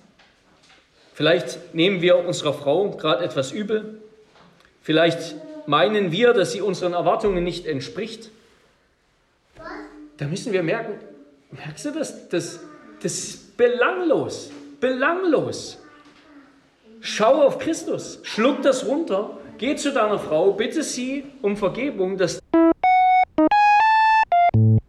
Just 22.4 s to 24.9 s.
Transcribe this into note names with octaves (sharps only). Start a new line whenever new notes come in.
E4
F#5
D#4
G#5
A5
F5
A2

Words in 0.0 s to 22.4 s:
Vielleicht nehmen wir unserer Frau gerade etwas übel. Vielleicht meinen wir, dass sie unseren Erwartungen nicht entspricht. Da müssen wir merken, merkst du das? Das, das ist belanglos, belanglos. Schau auf Christus, schluck das runter Geh zu deiner Frau, bitte sie um Vergebung, dass